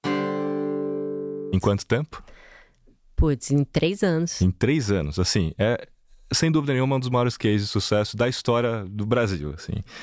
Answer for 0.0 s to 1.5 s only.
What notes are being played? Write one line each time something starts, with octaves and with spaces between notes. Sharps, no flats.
D3 G3 G4 C5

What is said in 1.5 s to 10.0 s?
Em quanto tempo? Putz, em três anos. Em três anos, assim, é sem dúvida nenhuma um dos maiores cases de sucesso da história do Brasil, assim.